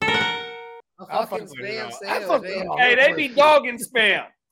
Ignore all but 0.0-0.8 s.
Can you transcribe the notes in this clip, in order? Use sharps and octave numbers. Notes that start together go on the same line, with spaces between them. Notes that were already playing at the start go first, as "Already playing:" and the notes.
A4
A#4
F#5
A#4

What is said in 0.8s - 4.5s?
A I fuck fucking with spam sandwich. fuck with man. it all. Hey, they be dogging spam.